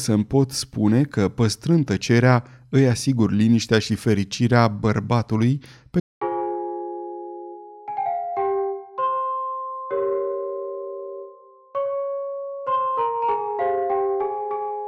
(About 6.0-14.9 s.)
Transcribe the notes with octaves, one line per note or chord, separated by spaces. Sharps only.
F4 G#4 C5 G#5
G#5
G5
F5
G4 G5
C5 C6
G4 A#4 C#5
C#5 C#6
C5 C6
A#4 A#5
A#5
G#4 G#5
G4 C5 F5
G4 G5
G#4 G#5
G#4 G#5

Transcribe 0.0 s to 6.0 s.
să-mi pot spune că, păstrând tăcerea, îi asigur liniștea și fericirea bărbatului pe